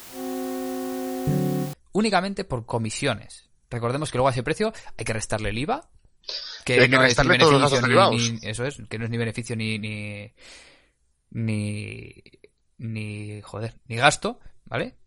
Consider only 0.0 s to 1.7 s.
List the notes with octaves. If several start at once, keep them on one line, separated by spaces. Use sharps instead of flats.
C4 F#4
D3 F3 F#3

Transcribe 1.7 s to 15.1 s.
únicamente por comisiones. Recordemos que luego a ese precio hay que restarle el IVA, que, no es ni beneficio ni, eso es, que no es ni beneficio ni, ni ni ni joder, ni gasto, ¿vale?